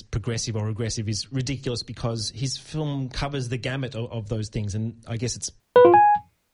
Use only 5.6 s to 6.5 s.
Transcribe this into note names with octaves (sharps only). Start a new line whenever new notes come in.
B4
F4
G#5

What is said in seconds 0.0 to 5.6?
progressive or regressive is ridiculous because his film covers the gamut of, of those things, and I guess it's